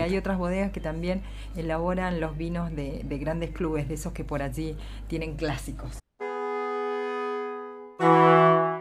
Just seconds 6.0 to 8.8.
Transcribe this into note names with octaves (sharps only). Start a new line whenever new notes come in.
B3 G#4
E3 F#4